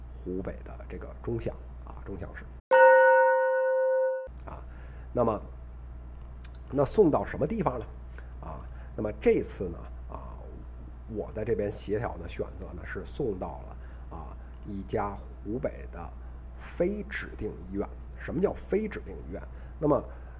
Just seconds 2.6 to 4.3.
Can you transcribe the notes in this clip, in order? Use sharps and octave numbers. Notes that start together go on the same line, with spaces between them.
C5 A#5 F#6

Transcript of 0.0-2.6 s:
湖北的这个钟祥啊，钟祥市